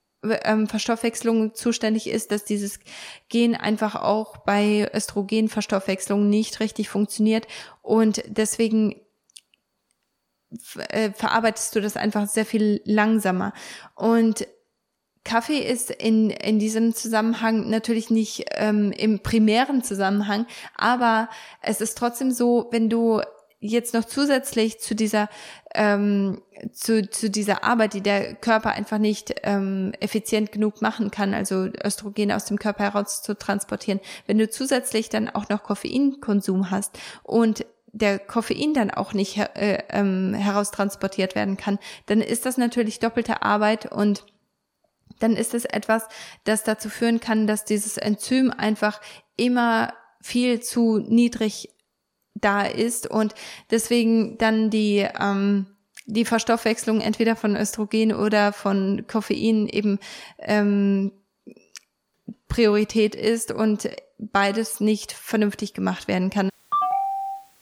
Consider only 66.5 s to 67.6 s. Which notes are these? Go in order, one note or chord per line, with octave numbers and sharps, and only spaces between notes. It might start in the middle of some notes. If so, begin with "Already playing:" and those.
D6
F#5
G5